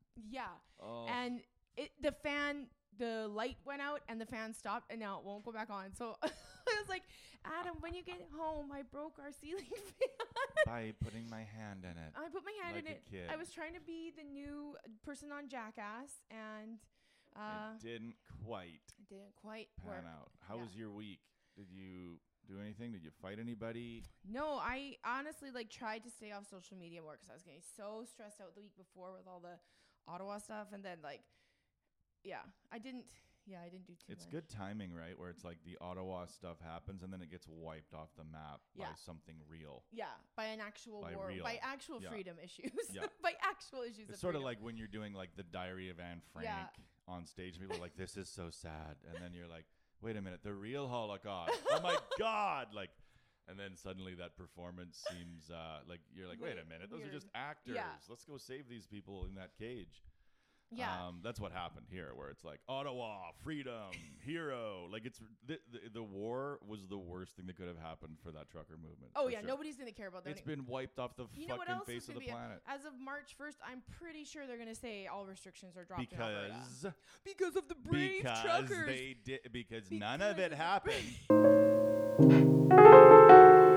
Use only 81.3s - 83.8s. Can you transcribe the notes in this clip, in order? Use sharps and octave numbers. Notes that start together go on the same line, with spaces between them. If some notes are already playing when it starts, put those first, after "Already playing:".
Already playing: A2 D#4 C5
C#5
C3 D#3
F#4
G#4
A4
C5
A4
F#4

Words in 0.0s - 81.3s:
Yeah. Oh. And it the fan the light went out and the fan stopped and now it won't go back on. So I was like, Adam, when you get home, I broke our ceiling fan. By putting my hand in it. I put my hand Like in a it. kid. I was trying to be the new person on Jackass and uh it didn't quite it didn't quite pan work. out. How Yeah. was your week? Did you do anything? Did you fight anybody? No, I honestly like tried to stay off social media more because I was getting so stressed out the week before with all the Ottawa stuff, and then like, yeah, I didn't. Yeah, I didn't do too It's much. good timing, right? Where it's like the Ottawa stuff happens and then it gets wiped off the map by something real. Yeah, by an actual By war, real. by actual Yeah. freedom issues, Yeah. by actual issues. It's of sort of like when you're doing like the Diary of Anne Frank Yeah. on stage. People are like, "This is so sad," and then you're like, "Wait a minute, the real Holocaust! oh my God!" Like, and then suddenly that performance seems uh, like you're like, "Wait a minute, those are weird. just actors. Yeah. Let's go save these people in that cage." Yeah, Um, that's what happened here, where it's like Ottawa, freedom, hero. Like it's the, the the war was the worst thing that could have happened for that trucker movement. oh yeah, sure. nobody's gonna care about that. It's been wiped off the you fucking face of the planet as of March first? I'm pretty sure they're gonna say all restrictions are dropped because because of the brave because truckers. they did because, none of it happened